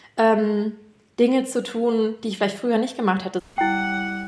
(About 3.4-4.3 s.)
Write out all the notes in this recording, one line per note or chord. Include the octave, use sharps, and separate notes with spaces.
G3 E4 F#5 G5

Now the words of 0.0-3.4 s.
ähm, Dinge zu tun, die ich vielleicht früher nicht gemacht hätte.